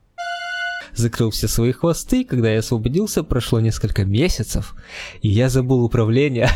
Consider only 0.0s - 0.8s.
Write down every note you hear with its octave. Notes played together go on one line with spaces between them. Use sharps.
F5 F#6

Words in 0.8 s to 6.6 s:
закрыл все свои хвосты, когда я освободился, прошло несколько месяцев, и я забыл управление,